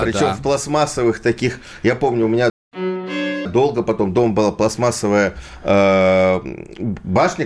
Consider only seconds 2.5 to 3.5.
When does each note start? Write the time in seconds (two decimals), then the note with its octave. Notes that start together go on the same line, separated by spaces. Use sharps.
2.73 F#3
3.07 D4 C5 C#5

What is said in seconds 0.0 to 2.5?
причем да. в пластмассовых таких. Я помню, у меня